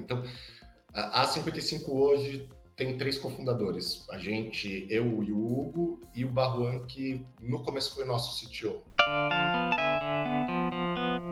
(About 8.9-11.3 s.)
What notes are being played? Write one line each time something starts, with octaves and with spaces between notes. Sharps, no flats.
D5 F5
D3
F3 F5 A5
B3
A5
D3 E5 G#5
D3
B3
F3
F3
B3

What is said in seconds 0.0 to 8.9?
Então, a A55 hoje tem três cofundadores. A gente, eu e o Hugo, e o Barruan, que no começo foi nosso CTO,